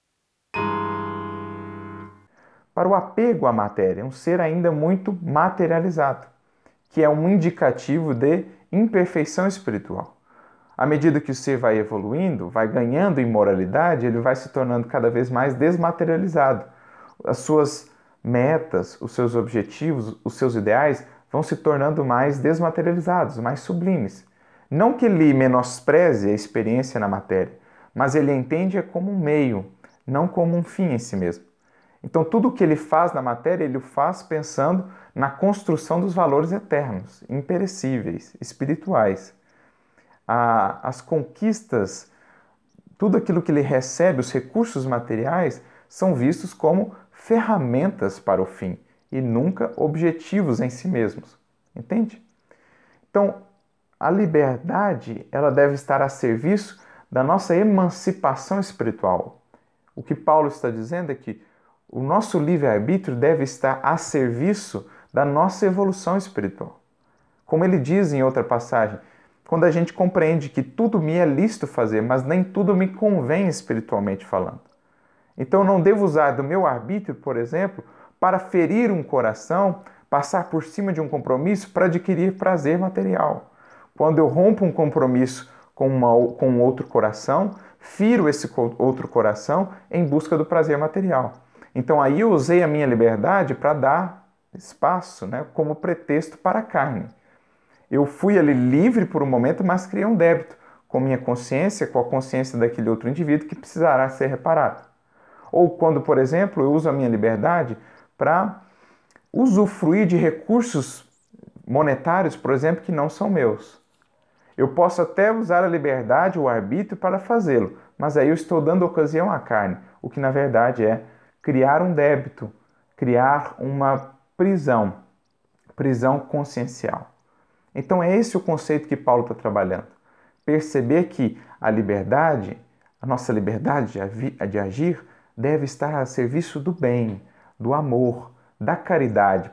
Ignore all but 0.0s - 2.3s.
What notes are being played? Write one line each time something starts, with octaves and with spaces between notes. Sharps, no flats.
G2 E3 G#3 A#5 D#7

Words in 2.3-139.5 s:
para o apego à matéria, um ser ainda muito materializado, que é um indicativo de imperfeição espiritual. À medida que o ser vai evoluindo, vai ganhando em moralidade, ele vai se tornando cada vez mais desmaterializado. As suas metas, os seus objetivos, os seus ideais vão se tornando mais desmaterializados, mais sublimes. Não que ele menospreze a experiência na matéria, mas ele entende-a como um meio, não como um fim em si mesmo. Então, tudo o que ele faz na matéria, ele o faz pensando na construção dos valores eternos, imperecíveis, espirituais. as conquistas, tudo aquilo que ele recebe, os recursos materiais, são vistos como ferramentas para o fim e nunca objetivos em si mesmos. Entende? Então, a liberdade ela deve estar a serviço da nossa emancipação espiritual. O que Paulo está dizendo é que o nosso livre-arbítrio deve estar a serviço da nossa evolução espiritual. Como ele diz em outra passagem, quando a gente compreende que tudo me é lícito fazer, mas nem tudo me convém espiritualmente falando. Então não devo usar do meu arbítrio, por exemplo, para ferir um coração, passar por cima de um compromisso para adquirir prazer material. Quando eu rompo um compromisso com, uma, com outro coração, firo esse outro coração em busca do prazer material. Então aí eu usei a minha liberdade para dar espaço, né, como pretexto para a carne. Eu fui ali livre por um momento, mas criei um débito com minha consciência, com a consciência daquele outro indivíduo que precisará ser reparado. Ou quando, por exemplo, eu uso a minha liberdade para usufruir de recursos monetários, por exemplo, que não são meus. Eu posso até usar a liberdade, o arbítrio para fazê-lo, mas aí eu estou dando ocasião à carne, o que na verdade é criar um débito, criar uma prisão, prisão consciencial. Então é esse o conceito que Paulo está trabalhando. Perceber que a liberdade, a nossa liberdade de agir, deve estar a serviço do bem, do amor, da caridade.